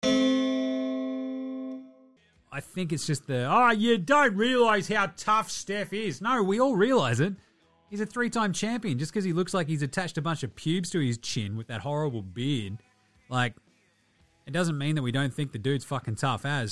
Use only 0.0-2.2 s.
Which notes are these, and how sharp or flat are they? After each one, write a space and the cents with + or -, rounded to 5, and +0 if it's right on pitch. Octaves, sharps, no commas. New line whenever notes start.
A3 -35 C4 +0